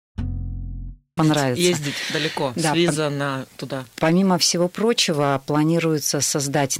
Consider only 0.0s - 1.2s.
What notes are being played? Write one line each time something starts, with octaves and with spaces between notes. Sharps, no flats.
F1 B3